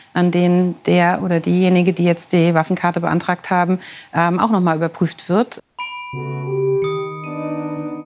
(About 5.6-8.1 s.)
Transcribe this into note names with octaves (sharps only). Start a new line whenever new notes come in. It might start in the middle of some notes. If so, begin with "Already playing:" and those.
B5 D7
C#3 A3 B3 F#4
G4
D#3 D#6 C#7
B3 D4 D#4 D#7